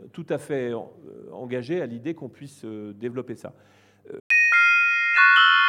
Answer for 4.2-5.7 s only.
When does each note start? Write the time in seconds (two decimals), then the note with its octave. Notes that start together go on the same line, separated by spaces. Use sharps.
4.30 A#6 D#7
4.52 F6 C7
5.14 C#6 F#6 A6 D#7 E7
5.36 E6 F#7 G7